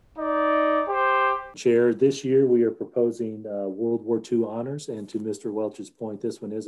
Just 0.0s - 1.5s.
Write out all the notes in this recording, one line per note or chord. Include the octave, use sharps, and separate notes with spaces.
D#4 D5
G4 C5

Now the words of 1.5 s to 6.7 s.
Chair. This year we are proposing uh, World War II honors. And to Mr. Welch's point, this one is